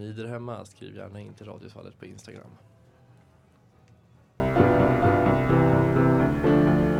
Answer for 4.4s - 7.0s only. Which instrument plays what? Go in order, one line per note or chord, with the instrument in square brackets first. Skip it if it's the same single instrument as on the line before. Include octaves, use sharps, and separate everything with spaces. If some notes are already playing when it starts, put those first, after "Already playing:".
Already playing: [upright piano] C2
B2 B3 D4 F4
C2
B2 B3 D4 F4
C2
C3 E3
C2
C3 E3
D2
D3 F3 A3 D4
D2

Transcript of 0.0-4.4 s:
ni där hemma? Skriv gärna in till Radiosvallet på Instagram.